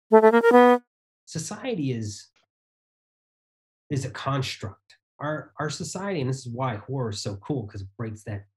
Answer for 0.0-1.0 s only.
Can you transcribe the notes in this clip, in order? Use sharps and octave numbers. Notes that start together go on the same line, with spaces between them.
A3
A3
A#3
A#4
B3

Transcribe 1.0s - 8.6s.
society is is a construct. Our our society, and this is why horror is so cool because it breaks that